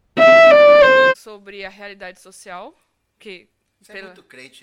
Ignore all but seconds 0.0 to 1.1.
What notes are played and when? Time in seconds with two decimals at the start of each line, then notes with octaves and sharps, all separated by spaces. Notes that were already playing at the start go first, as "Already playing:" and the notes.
0.19 E5
0.51 D5
0.83 C5